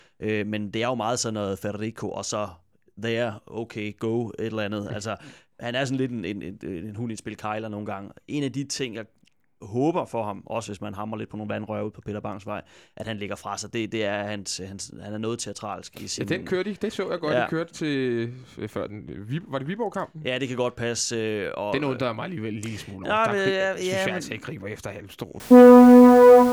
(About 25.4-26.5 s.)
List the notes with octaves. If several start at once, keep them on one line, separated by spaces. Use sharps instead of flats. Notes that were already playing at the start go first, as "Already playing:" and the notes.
B3